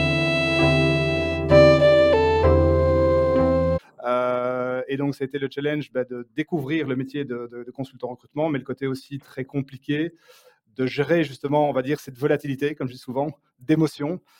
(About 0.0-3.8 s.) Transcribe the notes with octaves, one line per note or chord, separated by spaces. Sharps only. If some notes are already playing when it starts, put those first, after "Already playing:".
Already playing: E2 D3 C4 E4 E5
E2 D3 C4 E4 G4
E2 D3 C4 E4 G4 D5
D5
A4
E2 D3 C4 E4 G4 C5
E2 E3 C4